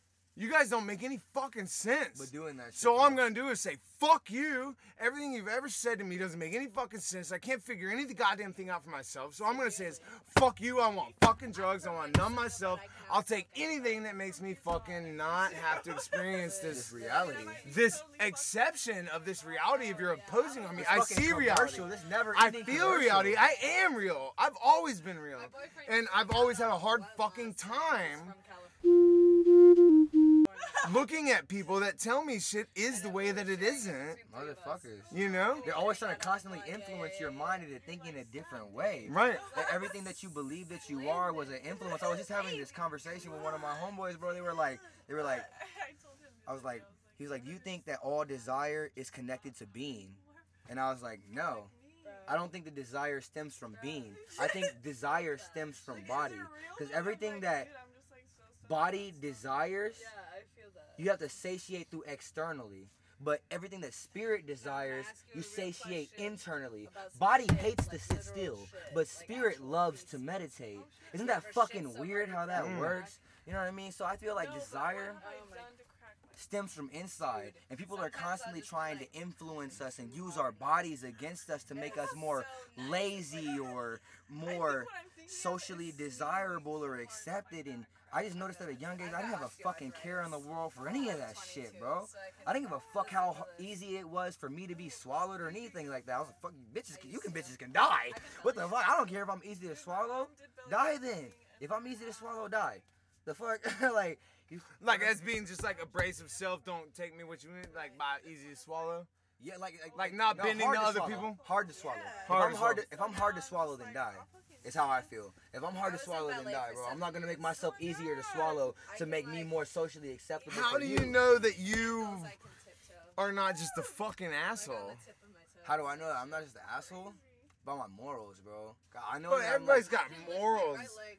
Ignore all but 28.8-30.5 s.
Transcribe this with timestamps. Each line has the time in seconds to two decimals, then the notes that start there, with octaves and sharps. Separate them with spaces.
28.84 F4
29.45 F4
29.76 F4
29.89 D#4
30.13 D#4